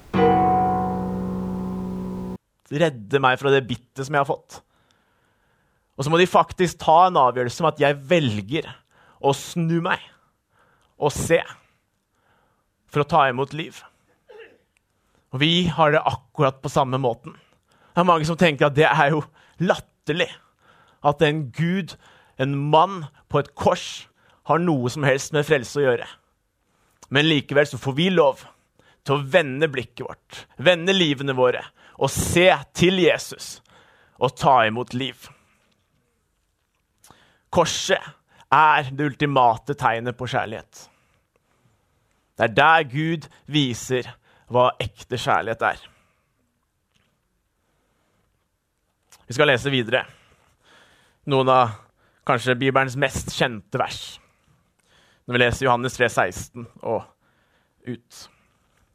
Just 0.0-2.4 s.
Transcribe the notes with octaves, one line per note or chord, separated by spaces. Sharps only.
F#1 B1 C4 B4 F#5